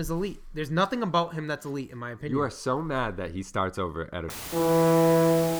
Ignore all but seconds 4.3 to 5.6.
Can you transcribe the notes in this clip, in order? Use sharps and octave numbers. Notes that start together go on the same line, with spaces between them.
E3